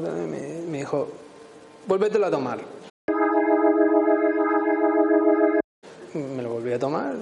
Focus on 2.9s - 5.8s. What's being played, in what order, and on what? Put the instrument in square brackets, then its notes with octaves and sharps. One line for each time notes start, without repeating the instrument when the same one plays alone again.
[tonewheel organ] D#4 E4 G#4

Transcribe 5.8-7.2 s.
Me lo volví a tomar,